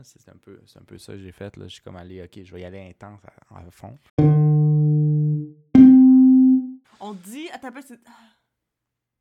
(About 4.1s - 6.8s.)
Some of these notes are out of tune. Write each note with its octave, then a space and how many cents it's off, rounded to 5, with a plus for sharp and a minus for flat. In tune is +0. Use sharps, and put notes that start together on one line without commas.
D3 +45
C4 -15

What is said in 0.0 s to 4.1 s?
C'est un peu, c'est un peu ça que j'ai fait. Là. Je suis comme allé, ok, je vais y aller intense à, à fond.